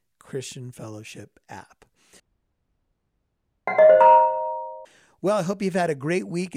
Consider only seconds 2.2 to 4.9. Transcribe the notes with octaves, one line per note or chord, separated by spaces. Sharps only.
F#5
D#5
C5
A#5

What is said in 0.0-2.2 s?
Christian Fellowship app.